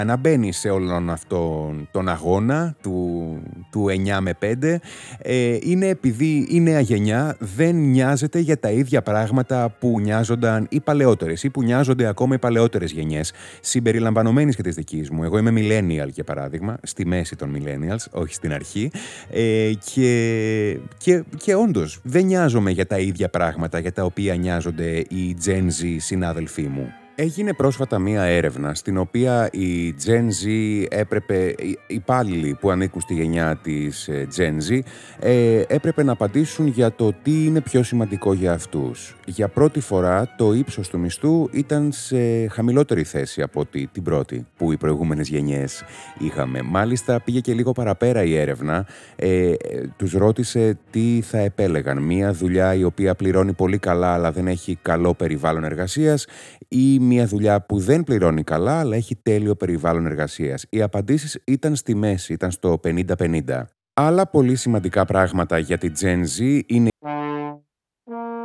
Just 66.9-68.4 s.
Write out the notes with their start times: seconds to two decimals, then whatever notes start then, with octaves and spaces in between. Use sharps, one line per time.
67.03 D3
68.09 A#3